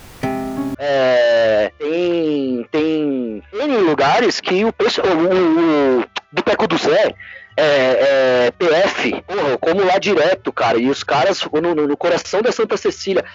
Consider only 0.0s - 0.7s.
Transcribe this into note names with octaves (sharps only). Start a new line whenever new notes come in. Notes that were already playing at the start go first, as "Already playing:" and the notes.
C3 G#3
C#4